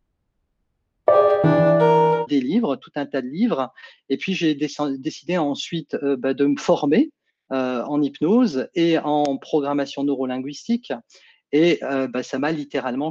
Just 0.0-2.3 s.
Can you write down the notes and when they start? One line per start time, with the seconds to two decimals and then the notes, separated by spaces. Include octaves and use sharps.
1.08 G4 G#4 D5
1.44 E3 D4
1.79 A#4